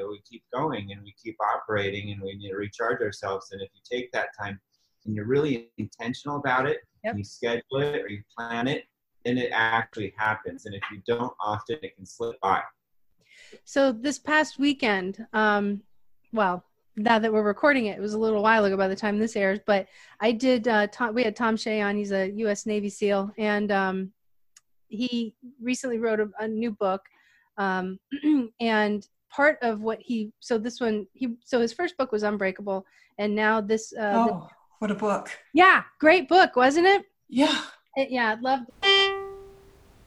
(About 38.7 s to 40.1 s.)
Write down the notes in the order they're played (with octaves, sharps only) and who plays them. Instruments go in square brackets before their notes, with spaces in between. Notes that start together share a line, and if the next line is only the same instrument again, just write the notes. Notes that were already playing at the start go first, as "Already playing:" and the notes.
[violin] G4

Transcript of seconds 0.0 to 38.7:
know, we keep going and we keep operating, and we need to recharge ourselves. And if you take that time and you're really intentional about it, yep. you schedule it or you plan it, then it actually happens. And if you don't often, it can slip by. So this past weekend, um, well, now that we're recording it, it was a little while ago by the time this airs, but I did, uh, Tom, we had Thom Shea on, he's a U.S. Navy SEAL, and um, he recently wrote a, a new book. Um, and part of what he, so this one, he, so his first book was Unbreakable, and now this. Uh, oh, the, what a book. Yeah, great book, wasn't it? Yeah. It, yeah, loved